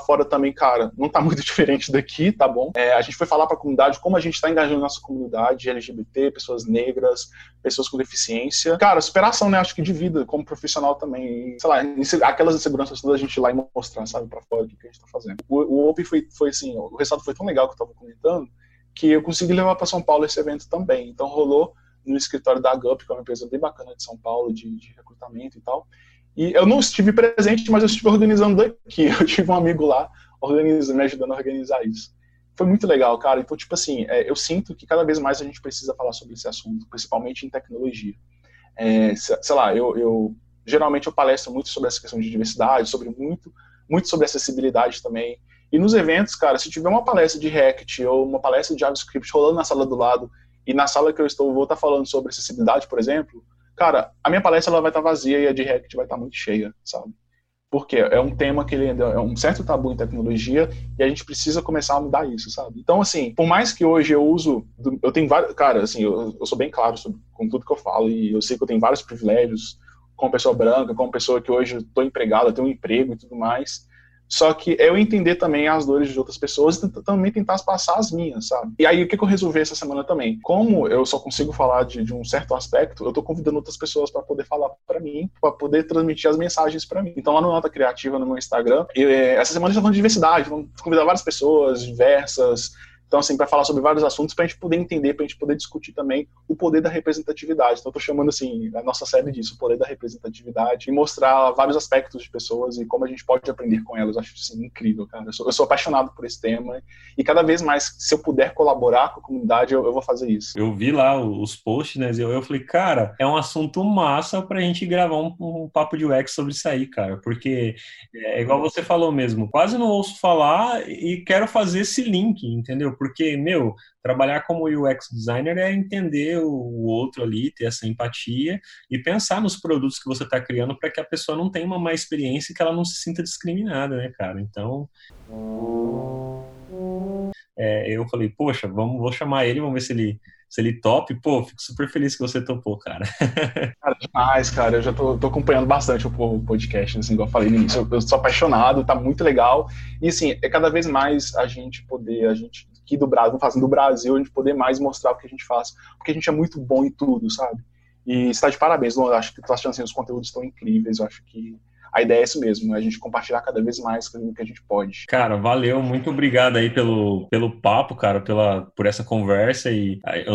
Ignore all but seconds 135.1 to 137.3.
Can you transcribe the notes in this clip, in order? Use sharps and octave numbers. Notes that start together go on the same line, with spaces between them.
A2
A#2
C3
F#3
G3